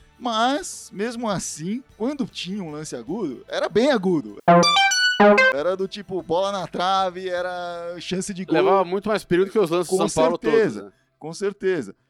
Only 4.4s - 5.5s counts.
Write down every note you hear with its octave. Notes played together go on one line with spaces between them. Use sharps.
F3
D6
G5
F#6
G#3
C5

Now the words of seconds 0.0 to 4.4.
Mas, mesmo assim, quando tinha um lance agudo, era bem agudo.